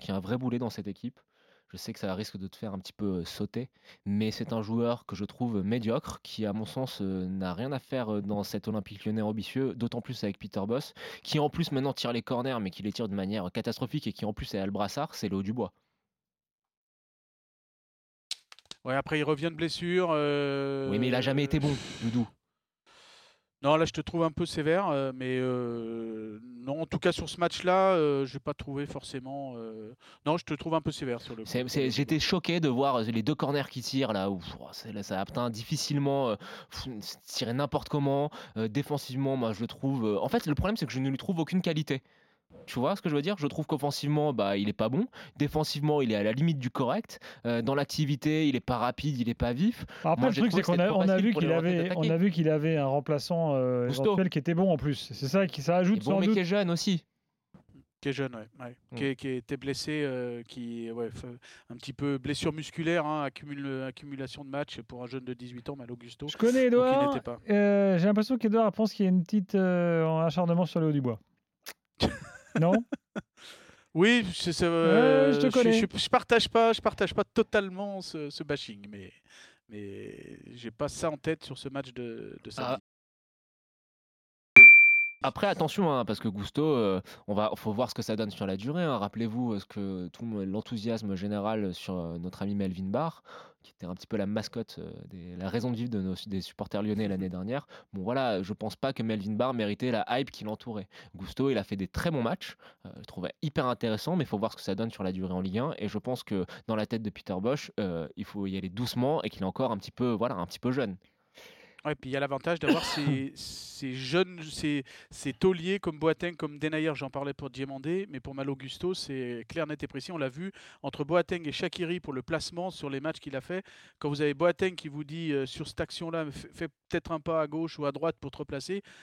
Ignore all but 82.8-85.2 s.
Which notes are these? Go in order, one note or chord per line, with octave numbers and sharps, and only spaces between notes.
D7